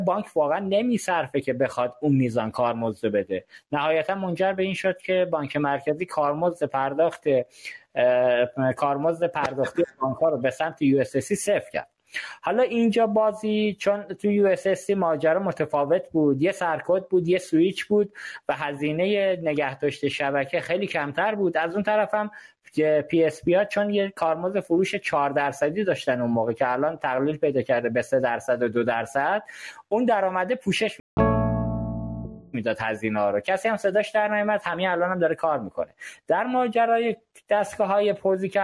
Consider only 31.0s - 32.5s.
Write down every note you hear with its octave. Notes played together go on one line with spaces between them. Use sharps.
A#1 A3 C#5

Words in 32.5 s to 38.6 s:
می‌داد هزینه ها رو. کسی هم صداش در نمیاد همین الان هم داره کار می‌کنه. در ماجرای دستگاه های پوزی که